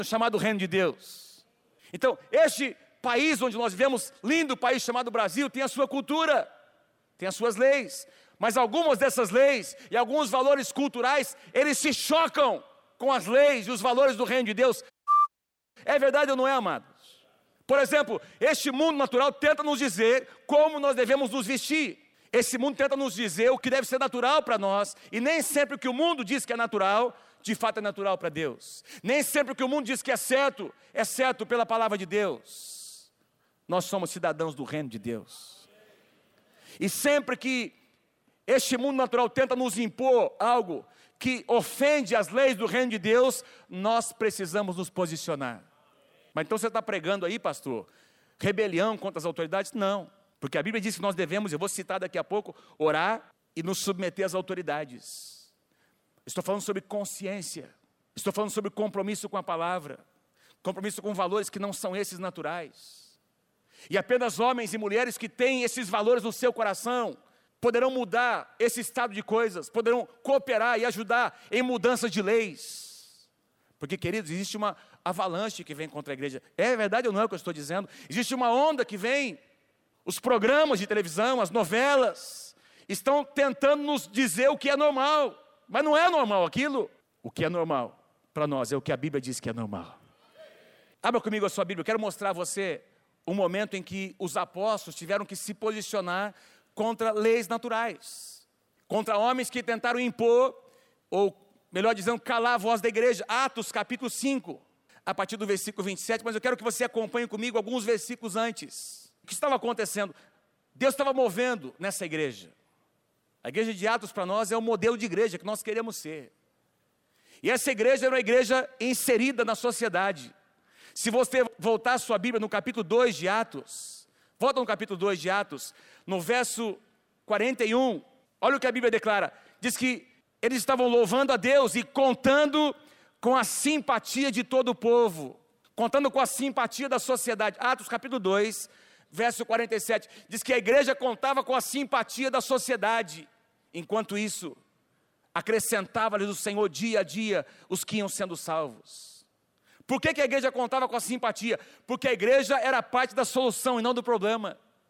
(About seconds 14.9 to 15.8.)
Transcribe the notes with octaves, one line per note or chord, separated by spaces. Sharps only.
D6